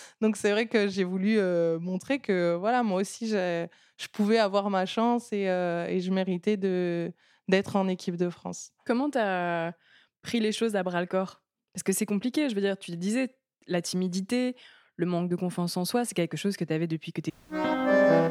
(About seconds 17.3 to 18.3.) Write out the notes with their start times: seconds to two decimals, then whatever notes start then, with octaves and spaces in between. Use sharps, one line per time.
17.51 F#3 D#4
17.64 C4
17.86 G3 G#3 D5
18.09 E3